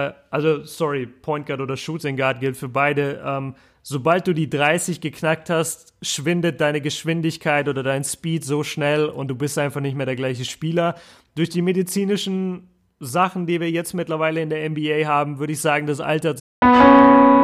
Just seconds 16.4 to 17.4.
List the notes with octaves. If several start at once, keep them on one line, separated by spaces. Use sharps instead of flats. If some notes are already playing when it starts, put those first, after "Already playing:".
B3
C#4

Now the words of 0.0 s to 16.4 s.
also sorry, Point Guard oder Shooting Guard gilt für beide, ähm, sobald du die 30 geknackt hast, schwindet deine Geschwindigkeit oder dein Speed so schnell und du bist einfach nicht mehr der gleiche Spieler. Durch die medizinischen Sachen, die wir jetzt mittlerweile in der NBA haben, würde ich sagen, das Alter hat